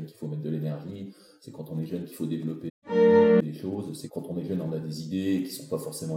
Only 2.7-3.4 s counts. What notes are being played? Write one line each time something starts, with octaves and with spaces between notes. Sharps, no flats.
F#3 A3 D4 A#4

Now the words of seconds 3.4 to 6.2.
des choses, c'est quand on est jeune on a des idées qui sont pas forcément